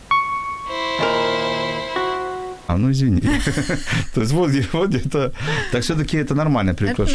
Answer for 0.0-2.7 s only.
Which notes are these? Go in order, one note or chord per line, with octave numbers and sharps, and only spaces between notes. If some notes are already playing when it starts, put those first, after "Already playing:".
C#6
E4 C5
D#2 A#2 A#4
F#4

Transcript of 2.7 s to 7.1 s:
А, ну извини. То есть вот, вот это, так все-таки это нормально приглашать.